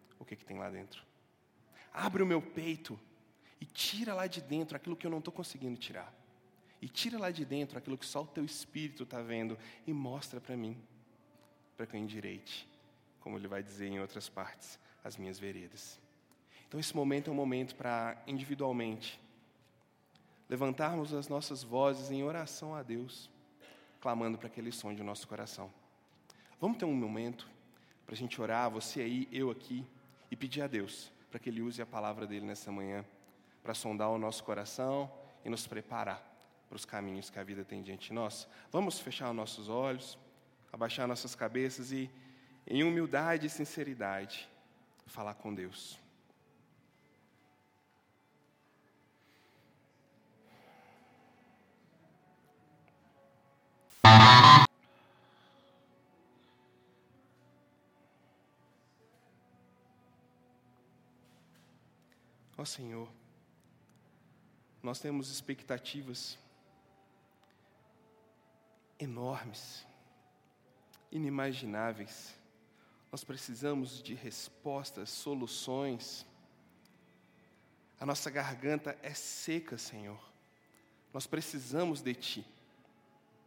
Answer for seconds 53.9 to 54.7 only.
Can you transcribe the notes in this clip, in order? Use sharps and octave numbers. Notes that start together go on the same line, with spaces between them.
A2
A2
B2
D3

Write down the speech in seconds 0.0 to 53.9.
o que, que tem lá dentro. Abre o meu peito e tira lá de dentro aquilo que eu não estou conseguindo tirar. E tira lá de dentro aquilo que só o teu espírito está vendo e mostra para mim, para que eu endireite, como ele vai dizer em outras partes, as minhas veredas. Então, esse momento é um momento para, individualmente, levantarmos as nossas vozes em oração a Deus, clamando para que Ele sonde o nosso coração. Vamos ter um momento para a gente orar, você aí, eu aqui, e pedir a Deus para que Ele use a palavra dele nessa manhã para sondar o nosso coração e nos preparar para os caminhos que a vida tem diante de nós. Vamos fechar os nossos olhos, abaixar nossas cabeças e, em humildade e sinceridade, falar com Deus.